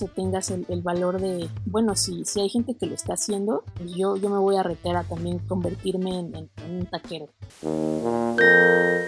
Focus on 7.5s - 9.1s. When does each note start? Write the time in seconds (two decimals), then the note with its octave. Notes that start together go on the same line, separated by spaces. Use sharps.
7.63 D#2
8.01 A#2
8.38 F2 A#4 G6 A#6